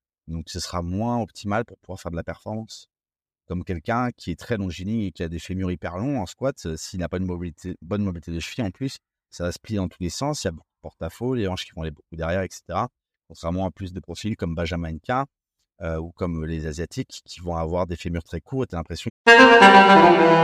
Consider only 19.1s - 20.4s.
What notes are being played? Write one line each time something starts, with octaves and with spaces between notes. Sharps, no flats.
A#3
C4
A#3
G3
G3
G3
E3
F3
E3